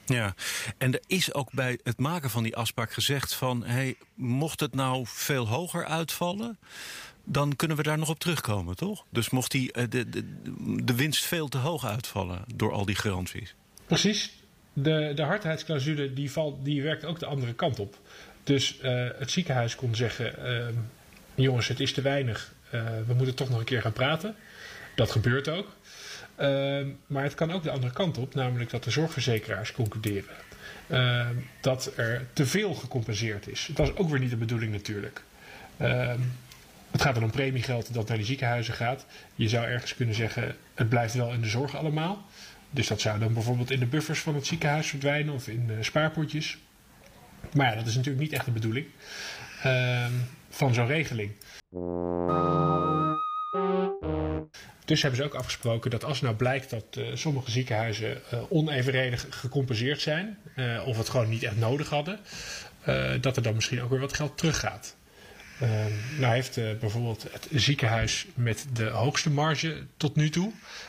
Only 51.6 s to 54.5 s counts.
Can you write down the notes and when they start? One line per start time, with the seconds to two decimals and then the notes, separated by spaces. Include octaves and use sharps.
51.74 F2
52.28 D#3 D#6
53.54 F#3 G4
54.03 E2 D#3